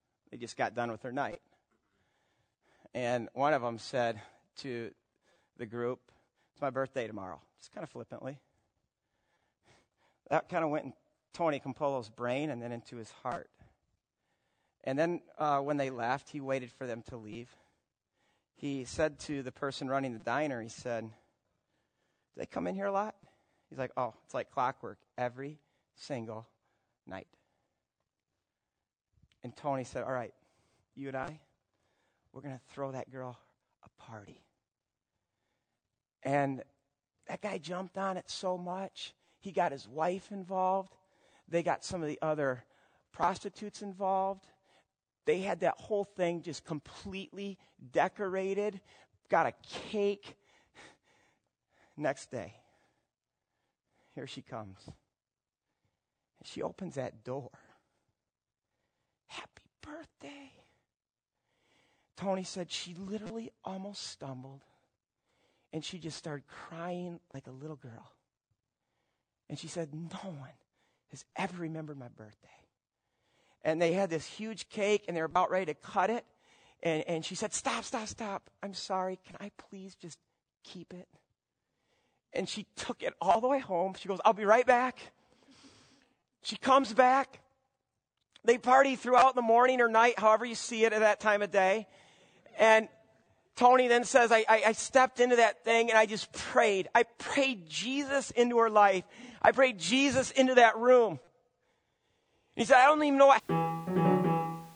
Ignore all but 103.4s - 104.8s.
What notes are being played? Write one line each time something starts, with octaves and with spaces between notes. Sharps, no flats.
E3
F#3
E3
D3 F#3
E3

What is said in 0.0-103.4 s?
They just got done with their night. And one of them said to the group, It's my birthday tomorrow, just kind of flippantly. That kind of went in Tony Campolo's brain and then into his heart. And then uh, when they left, he waited for them to leave. He said to the person running the diner, he said, Do they come in here a lot? He's like, Oh, it's like clockwork every single night. And Tony said, All right, you and I, we're going to throw that girl a party. And that guy jumped on it so much. He got his wife involved. They got some of the other prostitutes involved. They had that whole thing just completely decorated, got a cake. Next day, here she comes. And she opens that door. Birthday. Tony said she literally almost stumbled and she just started crying like a little girl. And she said, No one has ever remembered my birthday. And they had this huge cake and they're about ready to cut it. And, and she said, Stop, stop, stop. I'm sorry. Can I please just keep it? And she took it all the way home. She goes, I'll be right back. She comes back. They party throughout the morning or night, however you see it at that time of day. And Tony then says, I, I, I, stepped into that thing and I just prayed. I prayed Jesus into her life. I prayed Jesus into that room. He said, I don't even know what